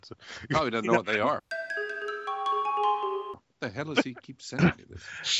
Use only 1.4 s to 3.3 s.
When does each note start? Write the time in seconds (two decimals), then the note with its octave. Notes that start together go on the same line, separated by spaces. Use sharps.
1.51 E5 G6
1.70 G#6
1.77 G#4
1.89 G6
2.02 G#4
2.08 E6
2.27 G5 C#6
2.46 C#6
2.52 G#4
2.65 G#5
2.77 G#4
2.83 C6
3.03 G4